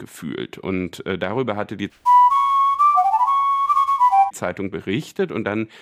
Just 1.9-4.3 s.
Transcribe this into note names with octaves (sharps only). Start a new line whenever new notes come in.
B5
C#6
D6
F#5
G5
A5
B5
C#6
D6
C#6
C#6
B5
G5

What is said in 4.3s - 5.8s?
Zeitung berichtet und dann